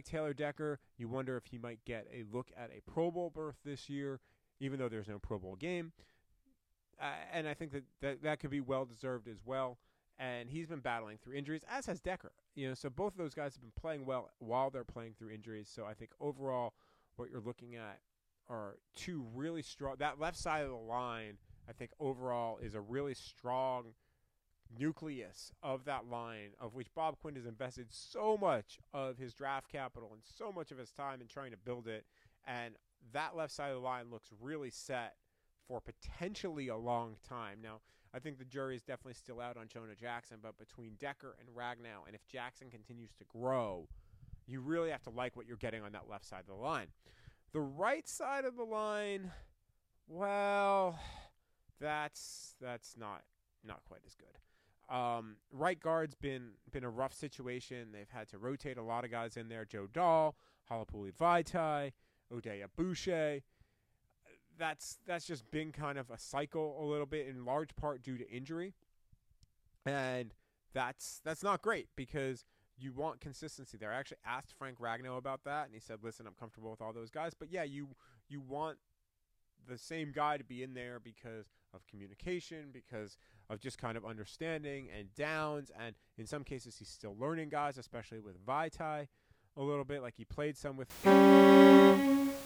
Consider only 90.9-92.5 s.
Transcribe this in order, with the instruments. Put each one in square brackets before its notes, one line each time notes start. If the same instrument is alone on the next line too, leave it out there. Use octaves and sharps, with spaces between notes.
[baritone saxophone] G3 [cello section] C#4